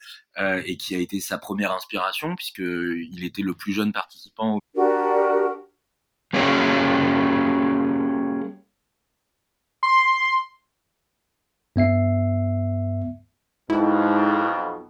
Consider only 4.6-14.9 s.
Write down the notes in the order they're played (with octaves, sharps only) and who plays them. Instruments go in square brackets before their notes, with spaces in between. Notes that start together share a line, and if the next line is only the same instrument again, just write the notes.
[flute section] D4 F#4 G4 A#4
[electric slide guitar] G3 A#3 C#4 D#4 F#4 G#4
[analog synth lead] C6
[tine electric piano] G2 B3 E5 C7
[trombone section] B1 F2 B2 [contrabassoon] G#2 [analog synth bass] E4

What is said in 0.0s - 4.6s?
Euh, et qui a été sa première inspiration il était le plus jeune participant au